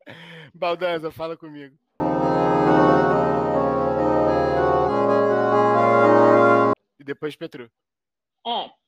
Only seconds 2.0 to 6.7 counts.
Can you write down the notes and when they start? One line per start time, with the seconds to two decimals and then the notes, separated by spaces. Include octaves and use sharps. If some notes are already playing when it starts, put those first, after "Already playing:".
Already playing: D#2 C#3 F3 C4 D#4
2.22 G#4 G#5
2.66 F#4 F#5
3.10 D#4 D#5
3.53 C#4 C#5
3.97 D#4 D#5
4.27 G#4 G#5
4.56 F#4 F#5
4.86 A#2 G#3 C#4 G#4 G#5
5.08 G#4 G#5
5.29 F#4 F#5
5.51 G#4 G#5
5.74 F4 F5
6.03 D#4 D#5
6.33 F4 F5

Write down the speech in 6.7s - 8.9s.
E depois Petru. É,